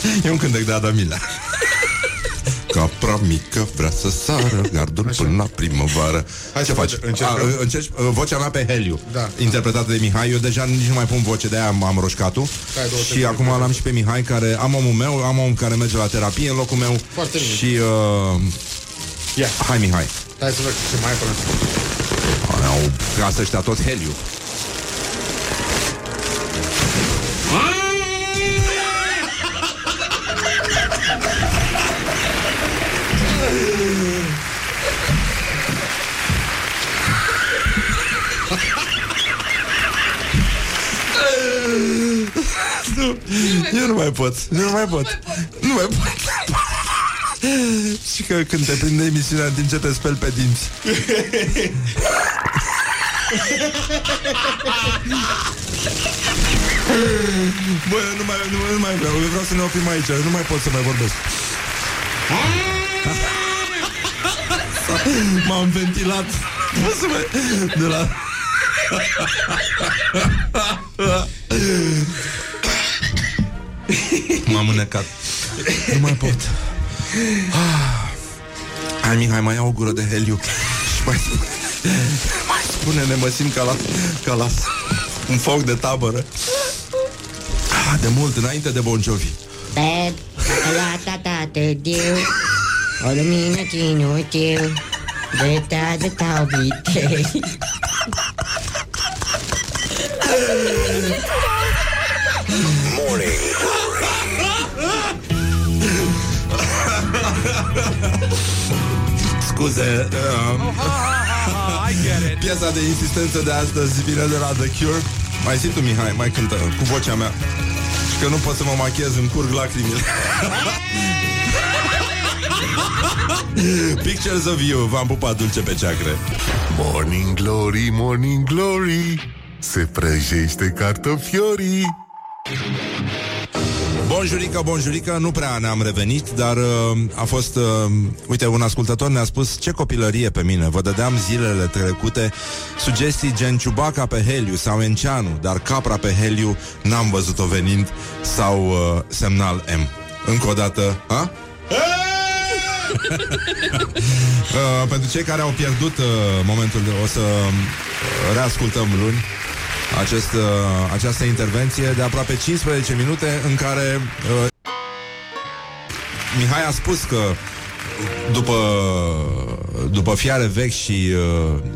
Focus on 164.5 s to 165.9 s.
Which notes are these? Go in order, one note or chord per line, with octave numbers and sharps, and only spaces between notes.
D#4 B4 F#5 C6 D#6
A#4 C#5
D2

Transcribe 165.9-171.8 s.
Mihai a spus că după, după fiare vechi și uh,